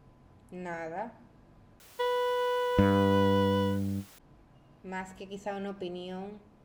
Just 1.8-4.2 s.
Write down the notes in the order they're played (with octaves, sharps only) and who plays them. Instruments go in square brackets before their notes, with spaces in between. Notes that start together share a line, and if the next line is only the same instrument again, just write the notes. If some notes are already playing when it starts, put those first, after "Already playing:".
[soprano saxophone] B4
[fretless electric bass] G2